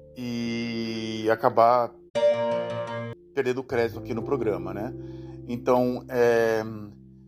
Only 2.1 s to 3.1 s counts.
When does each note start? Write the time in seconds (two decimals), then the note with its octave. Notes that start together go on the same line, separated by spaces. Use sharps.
2.15 A#3 A#4 D5
2.33 A#2
2.51 F3
2.70 A#2
2.87 A#3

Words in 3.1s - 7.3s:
perdendo crédito aqui no programa, né? Então, é...